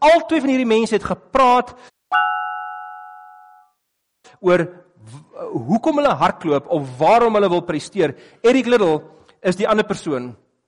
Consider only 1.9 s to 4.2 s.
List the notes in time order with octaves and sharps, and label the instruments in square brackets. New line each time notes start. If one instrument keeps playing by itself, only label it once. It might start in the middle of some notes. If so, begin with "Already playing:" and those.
[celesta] F#5 G#5 D6 E6 F#6 F7